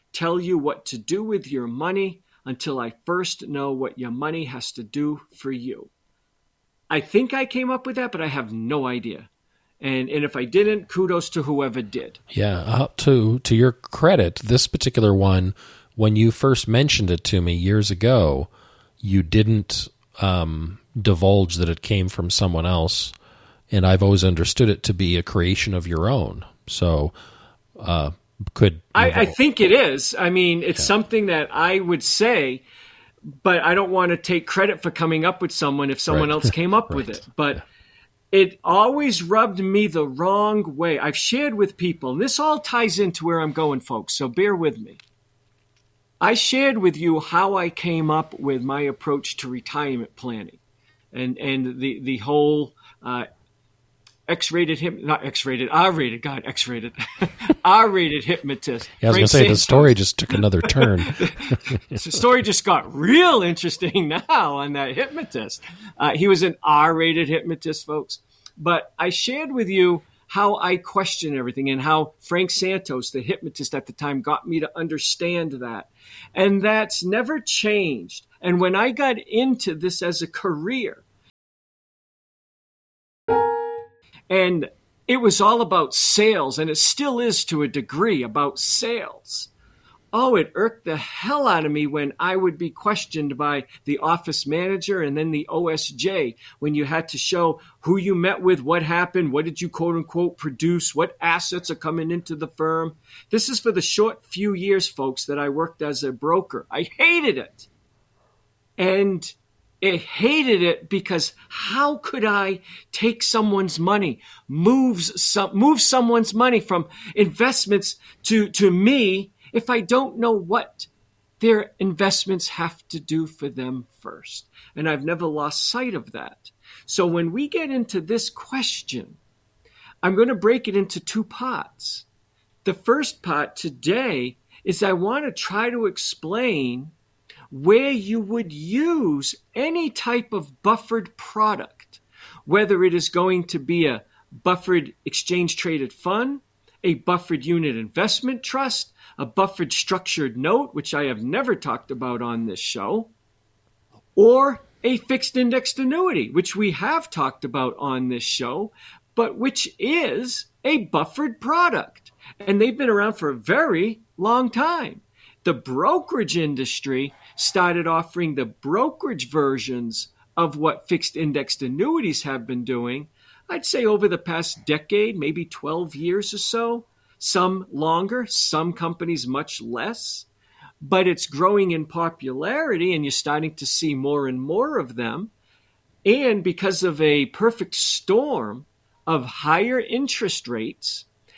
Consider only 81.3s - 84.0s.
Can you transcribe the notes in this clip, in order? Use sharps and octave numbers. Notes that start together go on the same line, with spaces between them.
A#4 G#5